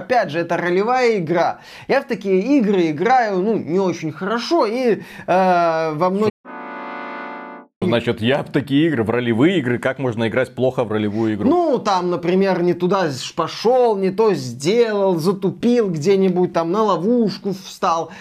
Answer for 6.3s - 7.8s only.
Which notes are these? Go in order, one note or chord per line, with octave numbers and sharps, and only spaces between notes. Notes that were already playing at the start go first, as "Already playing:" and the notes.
F#3 A3 B3 C#4 D4 F4